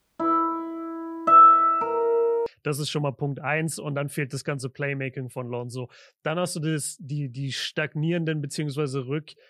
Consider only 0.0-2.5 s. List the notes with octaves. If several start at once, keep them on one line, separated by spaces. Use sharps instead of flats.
E4
E5
A#4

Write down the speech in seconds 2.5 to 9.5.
Das ist schon mal Punkt eins. Und dann fehlt das ganze Playmaking von Lonzo. Dann hast du das, die, die stagnierenden beziehungsweise rück,